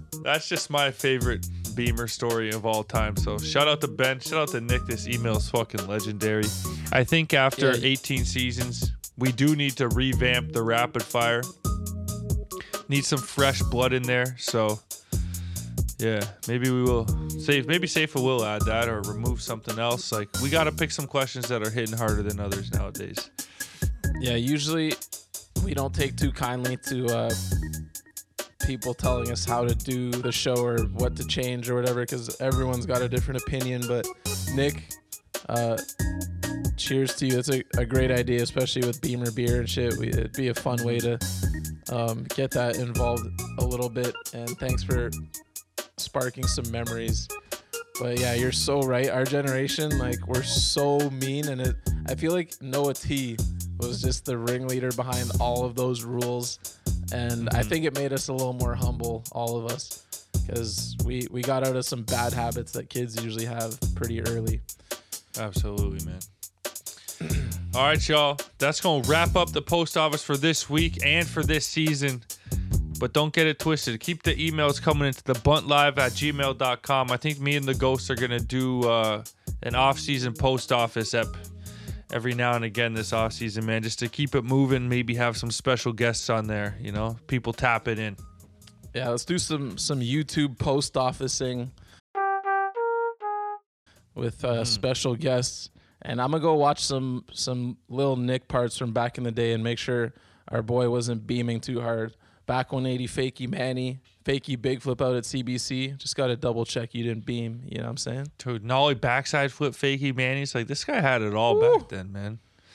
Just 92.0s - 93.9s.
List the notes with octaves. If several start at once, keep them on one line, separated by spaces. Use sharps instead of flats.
G4
G4
A#4
G#4